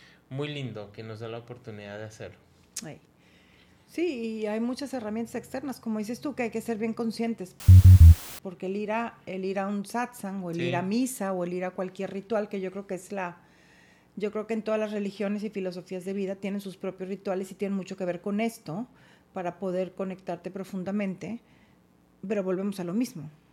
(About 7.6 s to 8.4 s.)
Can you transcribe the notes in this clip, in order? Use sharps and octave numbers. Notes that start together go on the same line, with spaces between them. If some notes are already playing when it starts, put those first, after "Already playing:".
F#2
F#2
E2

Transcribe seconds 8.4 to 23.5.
porque el ir a, el ir a un satsang o el ir a misa o el ir a cualquier ritual, que yo creo que es la, yo creo que en todas las religiones y filosofías de vida tienen sus propios rituales y tienen mucho que ver con esto para poder conectarte profundamente, pero volvemos a lo mismo,